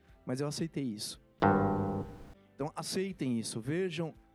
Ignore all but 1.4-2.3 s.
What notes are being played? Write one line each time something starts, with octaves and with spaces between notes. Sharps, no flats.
G#1 G2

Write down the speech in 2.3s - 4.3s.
Então, aceitem isso, vejam